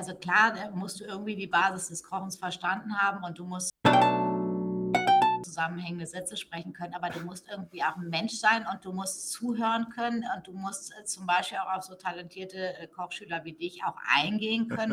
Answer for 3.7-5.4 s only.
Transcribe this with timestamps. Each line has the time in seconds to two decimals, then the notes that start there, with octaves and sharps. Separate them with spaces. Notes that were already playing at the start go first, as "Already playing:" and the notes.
3.85 B1 B2 F#3 A3 D4 A5
3.93 G5
4.01 A5
4.95 F#5
5.07 G5
5.22 A5